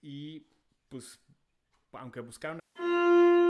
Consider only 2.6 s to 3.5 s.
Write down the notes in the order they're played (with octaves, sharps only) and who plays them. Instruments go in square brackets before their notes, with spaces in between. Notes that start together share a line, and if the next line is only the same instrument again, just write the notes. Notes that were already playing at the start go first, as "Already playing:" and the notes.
[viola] F4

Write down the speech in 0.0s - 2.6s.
y pues aunque buscaron